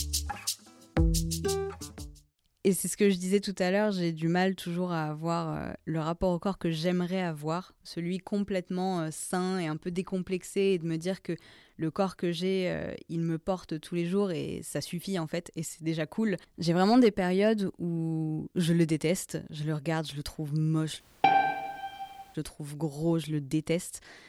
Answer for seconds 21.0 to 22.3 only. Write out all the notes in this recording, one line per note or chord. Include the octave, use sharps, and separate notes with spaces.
G5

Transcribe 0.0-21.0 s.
Et c'est ce que je disais tout à l'heure, j'ai du mal toujours à avoir euh, le rapport au corps que j'aimerais avoir, celui complètement euh, sain et un peu décomplexé, et de me dire que le corps que j'ai, euh, il me porte tous les jours et ça suffit en fait, et c'est déjà cool. J'ai vraiment des périodes où je le déteste, je le regarde, je le trouve moche,